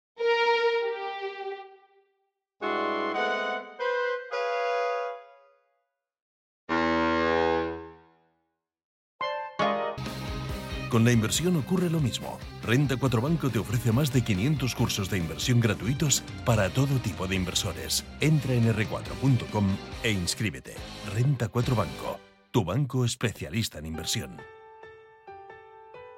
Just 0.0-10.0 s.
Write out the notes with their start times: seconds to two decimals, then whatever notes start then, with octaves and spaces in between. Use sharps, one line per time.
0.21 A#4
0.86 G4
2.62 G2 G#3 E4 F#4 D5 C6
3.14 G#3 A3 B3 C4 F#5
3.80 B4 C5
4.31 G#4 B4 C#5 F5
6.69 E2
9.21 C5 D5 A5 C6
9.59 G#3 F4 G4 A#4 D5 D#5 C#6